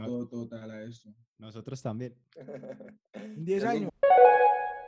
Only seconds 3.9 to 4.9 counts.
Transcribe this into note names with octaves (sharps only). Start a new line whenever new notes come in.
C#5
F#5
B4
G#5